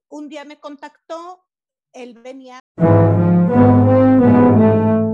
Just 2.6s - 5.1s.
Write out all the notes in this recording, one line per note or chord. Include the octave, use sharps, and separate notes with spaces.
G#1 G#2 E3
F3
G#1 G#2 B3
C4
A1 G#2 B3
A3